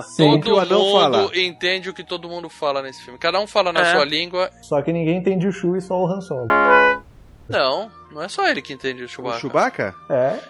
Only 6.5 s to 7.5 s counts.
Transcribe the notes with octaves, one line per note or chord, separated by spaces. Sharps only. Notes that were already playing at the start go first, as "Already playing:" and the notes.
Already playing: G#3 C#4 F4
B4